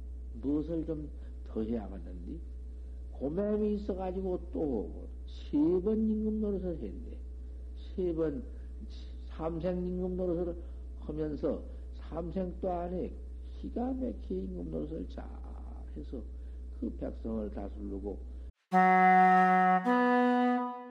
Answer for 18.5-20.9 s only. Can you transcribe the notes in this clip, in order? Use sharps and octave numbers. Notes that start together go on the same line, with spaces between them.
F#3
B3